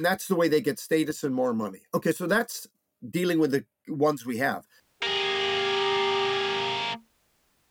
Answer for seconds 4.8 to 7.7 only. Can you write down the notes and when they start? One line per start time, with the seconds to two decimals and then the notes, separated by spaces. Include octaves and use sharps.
5.03 A#3 G4 G#4